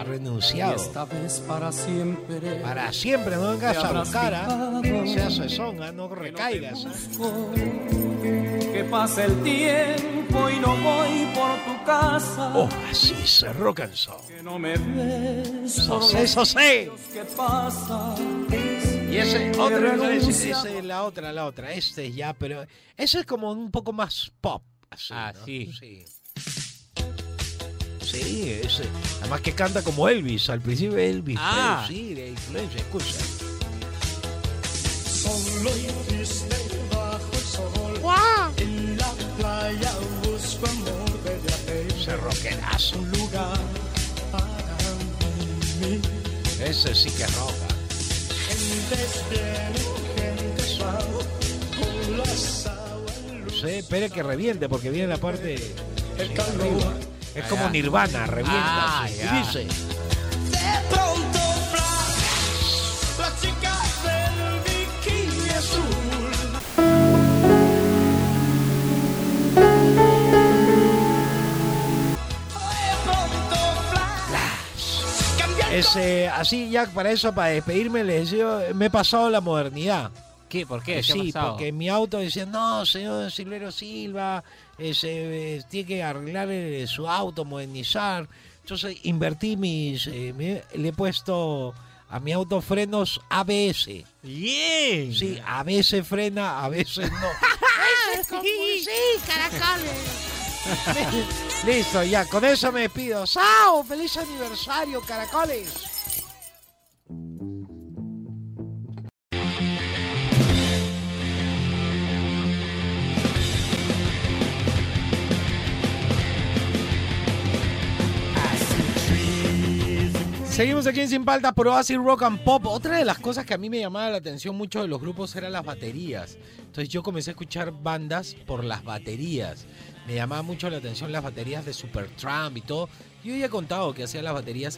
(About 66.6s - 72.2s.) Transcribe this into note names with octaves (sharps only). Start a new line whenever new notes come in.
F#2 C#3 F#3 A3 C#4 E4
E4
F#4
G#4
C#3 F#3 A3 D4
F#4
C#3 G#3 C#4 E4 G#4
A4
G#4
A3
A3
C#3 E3 A3 E4